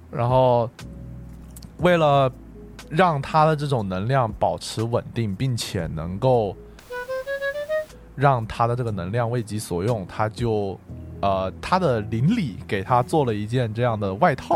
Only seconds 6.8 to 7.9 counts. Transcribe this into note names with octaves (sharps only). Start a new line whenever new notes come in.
B4
C5
C#5
C#5
D5
D#5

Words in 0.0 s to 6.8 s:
然后，为了让他的这种能量保持稳定，并且能够